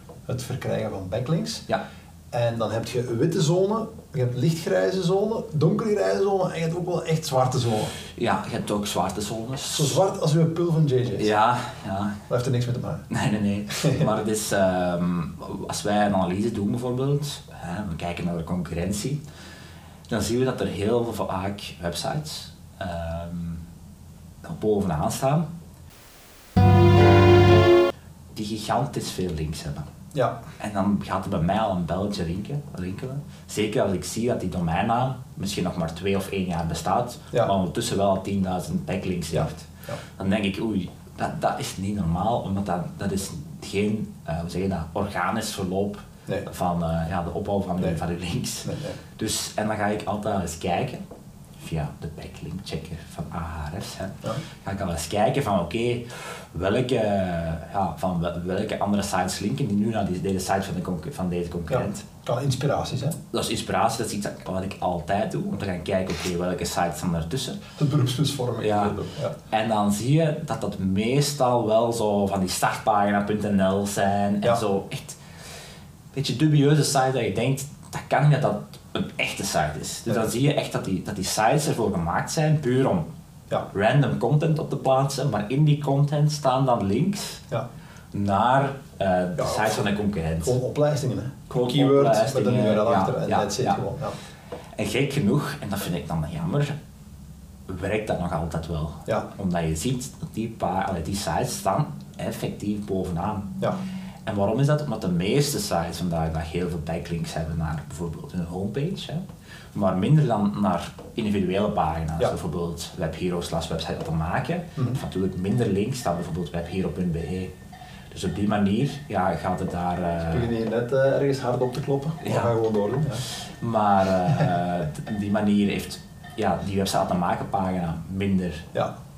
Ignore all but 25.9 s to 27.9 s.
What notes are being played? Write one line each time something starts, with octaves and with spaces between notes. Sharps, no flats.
D2 G2 F#3 B3 F4
D3 G4 B4
A3 C#4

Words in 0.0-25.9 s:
het verkrijgen van backlinks. Ja, En dan heb je witte zone, je hebt lichtgrijze zone, donkergrijze zone en je hebt ook wel echt zwarte zone. ja je hebt ook zwarte zones. Zo zwart als uw pul van JJ's. Ja, ja. Dat heeft er niks mee te maken. Nee, nee, nee. maar het is, ehm, als wij een analyse doen bijvoorbeeld, hè, we kijken naar de concurrentie, dan zien we dat er heel vaak websites ehm, bovenaan staan